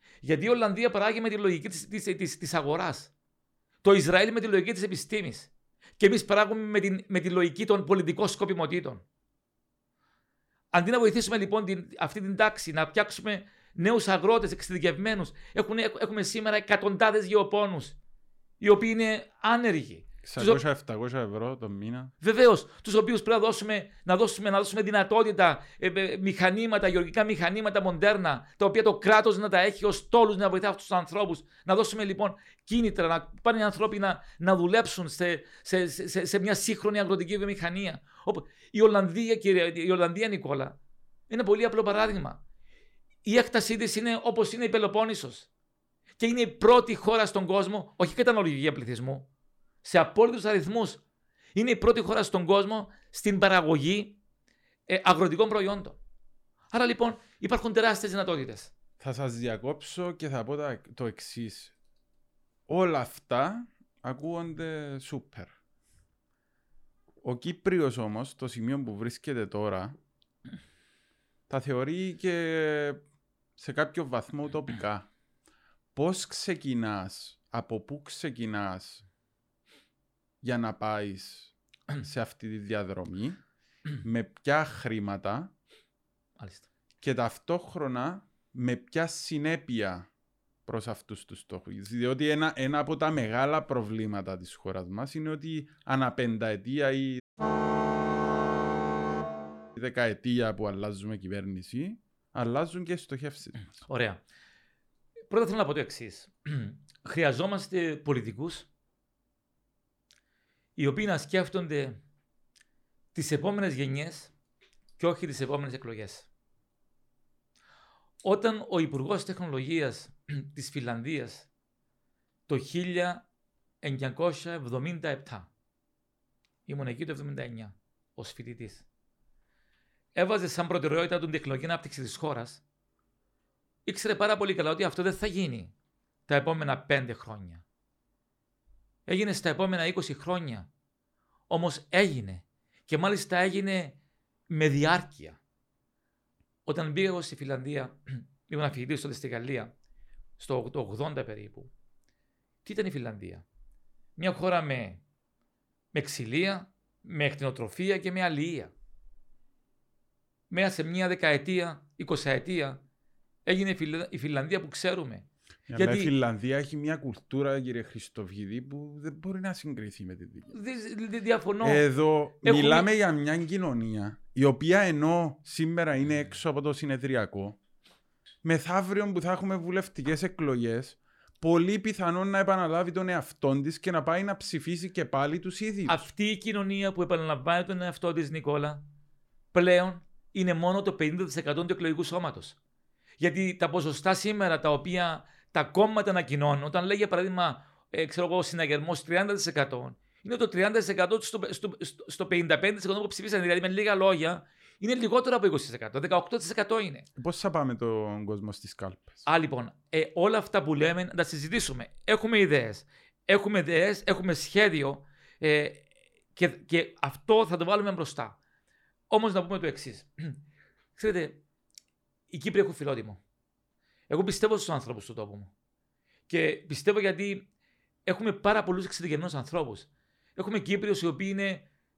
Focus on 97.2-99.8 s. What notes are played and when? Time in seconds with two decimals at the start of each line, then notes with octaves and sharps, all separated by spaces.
97.40 D2 D#3 A3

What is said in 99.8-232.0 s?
δεκαετία που αλλάζουμε κυβέρνηση, αλλάζουν και στοχεύσεις μας. Ωραία. Πρώτα θέλω να πω το εξής. Χρειαζόμαστε πολιτικούς οι οποίοι να σκέφτονται τις επόμενες γενιές και όχι τις επόμενες εκλογές. Όταν ο Υπουργός Τεχνολογίας της Φιλανδίας το 1977. Ήμουν εκεί το 1979 ως φοιτητής. Έβαζε σαν προτεραιότητα την τεχνολογική ανάπτυξη της χώρας. Ήξερε πάρα πολύ καλά ότι αυτό δεν θα γίνει τα επόμενα πέντε χρόνια. Έγινε στα επόμενα 20 χρόνια. Όμως έγινε. Και μάλιστα έγινε με διάρκεια. Όταν πήγα εγώ στη Φιλανδία, ήμουν φοιτητή τότε στη Γαλλία, στο 80 περίπου, τι ήταν η Φιλανδία; Μια χώρα με, με ξυλία, με εκτινοτροφία και με αλληλεία. Μέσα σε μια δεκαετία, εικοσαετία, έγινε η Φιλανδία που ξέρουμε. Γιατί... Η Φιλανδία έχει μια κουλτούρα, κύριε Χριστοβίδη, που δεν μπορεί να συγκριθεί με τη δική. Δεν διαφωνώ. Εδώ Έχουμε... μιλάμε για μια κοινωνία η οποία ενώ σήμερα είναι έξω από το συνεδριακό, μεθαύριο που θα έχουμε βουλευτικές εκλογές, πολύ πιθανόν να επαναλάβει τον εαυτό της και να πάει να ψηφίσει και πάλι τους ίδιους. Αυτή η κοινωνία που επαναλαμβάνει τον εαυτό της, Νικόλα, πλέον είναι μόνο το 50% του εκλογικού σώματος. Γιατί τα ποσοστά σήμερα τα οποία τα κόμματα ανακοινώνουν, όταν λέει για παράδειγμα, ε, ξέρω εγώ, συναγερμός 30%, είναι το 30% στο, στο, στο, 55% που ψηφίσαν. Δηλαδή, με λίγα λόγια, είναι λιγότερο από 20%. 18% είναι. Πώς θα πάμε τον κόσμο στις κάλπες; Α, λοιπόν, ε, όλα αυτά που λέμε να τα συζητήσουμε. Έχουμε ιδέες. Έχουμε ιδέες, έχουμε σχέδιο ε, και, και αυτό θα το βάλουμε μπροστά. Όμως να πούμε το εξής. Ξέρετε, οι Κύπροι έχουν φιλότιμο. Εγώ πιστεύω στους ανθρώπους του τόπου μου. Και πιστεύω γιατί έχουμε πάρα πολλούς εξειδικευμένους ανθρώπους. Έχουμε Κύπριους οι οποίοι είναι